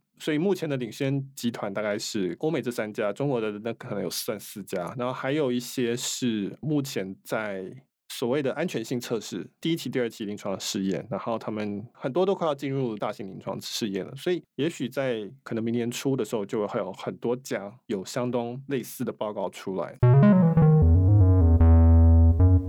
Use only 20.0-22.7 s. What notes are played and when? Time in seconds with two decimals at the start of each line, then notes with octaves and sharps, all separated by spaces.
20.03 B2
20.13 C#3
20.23 G#3
20.33 F#3
20.42 E3
20.57 E3
20.62 D#3
20.82 E2
20.95 F#2
21.08 G#2
21.21 F#2
21.41 E2
21.60 E2
22.39 F#2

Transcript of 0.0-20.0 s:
所以目前的领先集团大概是欧美这三家，中国的那可能有算四家，然后还有一些是目前在。所谓的安全性测试，第一期、第二期临床试验，然后他们很多都快要进入大型临床试验了，所以也许在可能明年初的时候，就会有很多家有相当类似的报告出来。